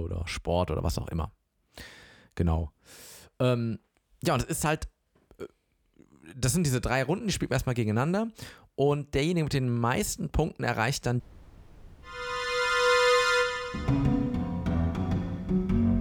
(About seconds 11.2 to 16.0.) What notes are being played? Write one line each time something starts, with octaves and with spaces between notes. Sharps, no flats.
B4 C6 D#6 F6 A6
D2
C#3
B3
F2
E2
F#2
F3
F#3
F#1